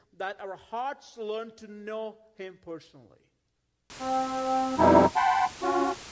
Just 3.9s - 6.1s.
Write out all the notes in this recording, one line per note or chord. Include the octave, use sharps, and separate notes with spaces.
C4
F2 B2 G3 D#4 E4
F#5 G5 A5 B5 C6
C#4 F4 F#4